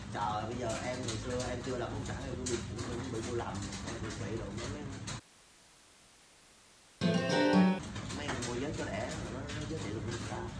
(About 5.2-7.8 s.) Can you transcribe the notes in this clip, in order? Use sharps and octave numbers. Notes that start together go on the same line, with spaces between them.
F3 A3 B3 C5
C4 C5
D4 F#4 G4 A4 A#4 C5
F#3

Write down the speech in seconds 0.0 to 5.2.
chờ bây giờ em ngày xưa, em chưa làm bất sản em cũng bị cũng bị mua lầm em bị bị rồi mấy